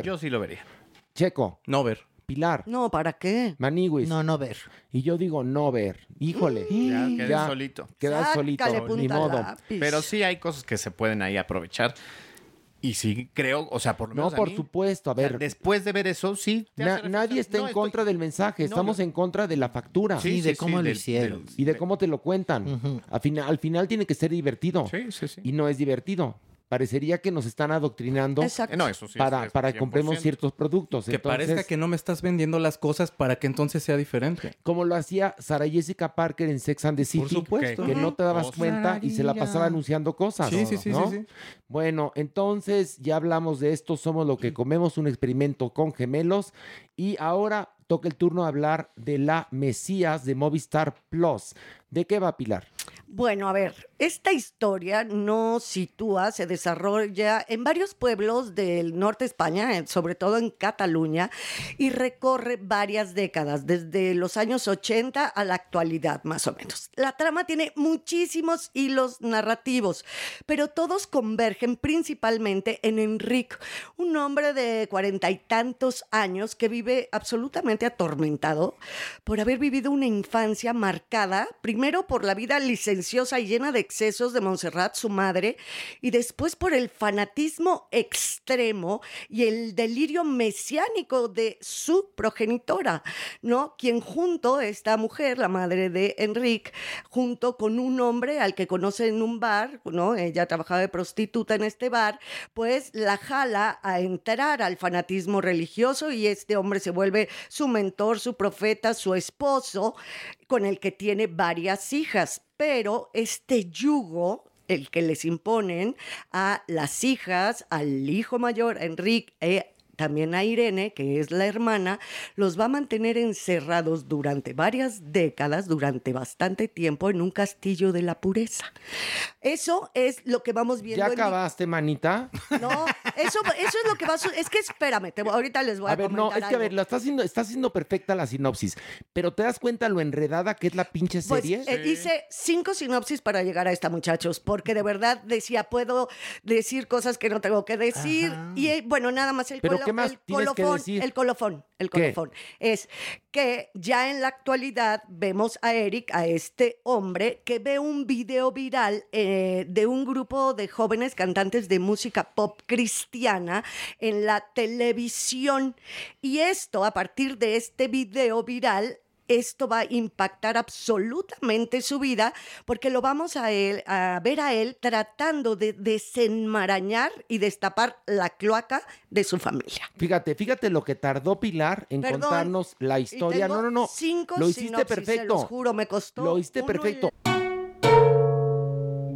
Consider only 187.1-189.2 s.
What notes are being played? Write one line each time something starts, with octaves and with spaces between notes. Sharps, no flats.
F#4
C#3 A4 A#4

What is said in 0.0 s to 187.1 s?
Yo sí lo vería. Checo, No ver. Pilar, No, ¿para qué? Maniwis. No, no ver. Y yo digo no ver. Híjole. Ya quedé solito. Quedas solito, punta ni modo. lápiz. Pero sí hay cosas que se pueden ahí aprovechar. Y sí, creo, o sea, por lo No, menos. a por mí, supuesto, a o sea, ver. después de ver eso, sí. Na- nadie está No, en estoy- contra del mensaje, No, estamos yo- en contra de la factura. Sí, de cómo lo hicieron. Y de cómo te lo cuentan. al, final, al final tiene que ser divertido. Sí, sí, sí. Y no es divertido. Parecería que nos están adoctrinando Exacto. No, eso sí. para, es- es para que compremos 100%. ciertos productos. Que Entonces, parezca que no me estás vendiendo las cosas para que entonces sea diferente. Como lo hacía Sara Jessica Parker en Sex and the City. Por supuesto. Que no te dabas cuenta y se la pasaba anunciando cosas. Sí, sí, sí, ¿no? sí, sí. Bueno, entonces ya hablamos de esto. Somos lo que comemos, un experimento con gemelos. Y ahora toca el turno de hablar de la Mesías de Movistar Plus. ¿De qué va Pilar? Bueno, a ver, esta historia nos sitúa, se desarrolla en varios pueblos del norte de España, eh, sobre todo en Cataluña, y recorre varias décadas, desde los años 80 a la actualidad, más o menos. La trama tiene muchísimos hilos narrativos, pero todos convergen principalmente en Enrique, un hombre de cuarenta y tantos años que vive absolutamente atormentado por haber vivido una infancia marcada, primero por la vida y llena de excesos de Montserrat, su madre, y después por el fanatismo extremo y el delirio mesiánico de su progenitora, ¿no? Quien junto esta mujer, la madre de Enrique, junto con un hombre al que conoce en un bar, ¿no? Ella trabajaba de prostituta en este bar, pues la jala a entrar al fanatismo religioso y este hombre se vuelve su mentor, su profeta, su esposo, con el que tiene varias hijas. Pero este yugo el que les imponen a las hijas, al hijo mayor, a Enrique, eh, también a Irene, que es la hermana, los va a mantener encerrados durante varias décadas, durante bastante tiempo, en un castillo de la pureza. Eso es lo que vamos viendo. ¿Ya en- acabaste, manita? No, eso, eso es lo que va a su- Es que espérame, te voy- ahorita les voy a, A ver, no, es que a ver, lo está haciendo, está haciendo perfecta la sinopsis. Pero ¿te das cuenta lo enredada que es la pinche Pues serie? eh, hice cinco sinopsis para llegar a esta, muchachos, porque de verdad decía, puedo decir cosas que no tengo que decir. Y eh, bueno, nada más el, ¿Pero colo- qué más el tienes que colofón, decir? el colofón, el ¿Qué? colofón. Es que ya en la actualidad vemos a Eric, a este hombre, que ve un video viral eh, de un grupo de jóvenes cantantes de música pop cristiana en la televisión. Y esto, a partir de este video viral, esto va a impactar absolutamente su vida porque lo vamos a, él, a ver a él tratando de desenmarañar y destapar la cloaca de su familia. Fíjate, fíjate lo que tardó Pilar en Perdón, contarnos la historia. No, no, no. cinco Lo hiciste perfecto. se los juro, me costó Lo hiciste perfecto.